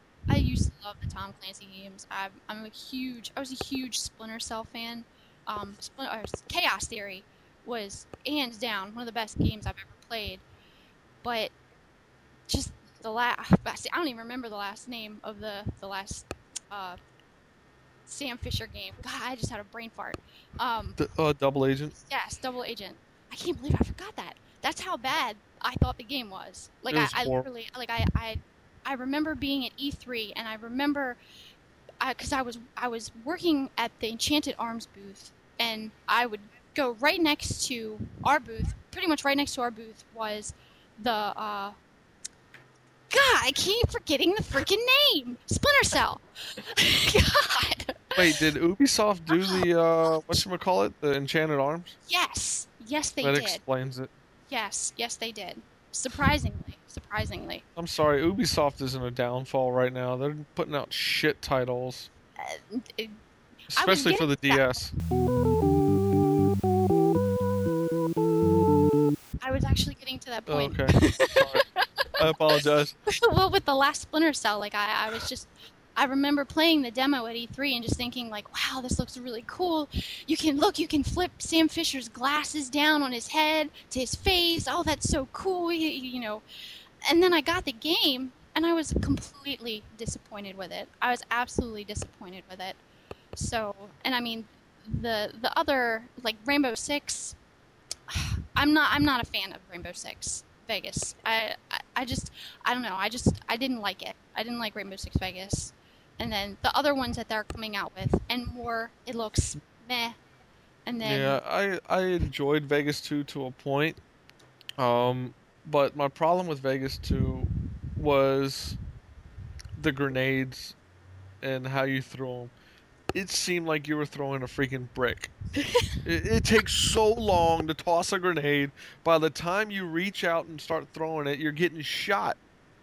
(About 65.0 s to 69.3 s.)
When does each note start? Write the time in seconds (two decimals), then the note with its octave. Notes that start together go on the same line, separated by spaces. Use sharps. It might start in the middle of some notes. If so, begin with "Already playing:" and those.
Already playing: E2
65.11 B2 F#4
65.28 B4
65.37 E2
65.45 A4
65.62 D3 G4
65.88 G2
66.13 D3
66.38 G2
66.63 G2 F#4
66.89 E3 G4
67.15 G2 B4
67.40 G2
67.66 E3
67.91 E3
68.16 E3 A4
68.42 F#2
68.68 D3
68.93 D3